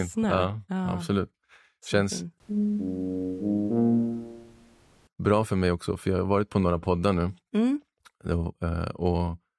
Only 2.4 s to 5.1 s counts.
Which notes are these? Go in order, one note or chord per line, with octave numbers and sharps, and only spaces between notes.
G#3
F#2
G#2
A#2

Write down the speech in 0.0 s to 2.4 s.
lyssnar. Ja, Ja. Absolut. Känns